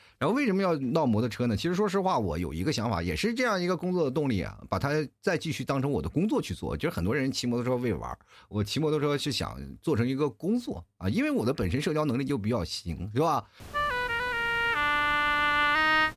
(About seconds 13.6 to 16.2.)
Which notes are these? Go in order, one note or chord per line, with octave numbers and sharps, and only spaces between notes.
D5
B4
A#4
B4
A#4
D4
D#4